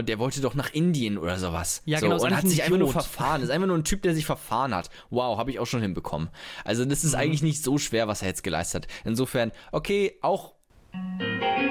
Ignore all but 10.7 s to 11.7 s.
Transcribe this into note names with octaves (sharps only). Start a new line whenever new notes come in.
F#3
A2 C4 A#4
F#4 G#4 A#4 C5 G5
B3 C#4 F#4 G#4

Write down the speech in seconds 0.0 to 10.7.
Der wollte doch nach Indien oder sowas. Ja, so, genau, Und hat ein sich einfach nur verfahren. Ist einfach nur ein Typ, der sich verfahren hat. Wow, habe ich auch schon hinbekommen. Also das ist Mhm. eigentlich nicht so schwer, was er jetzt geleistet hat. Insofern, okay, auch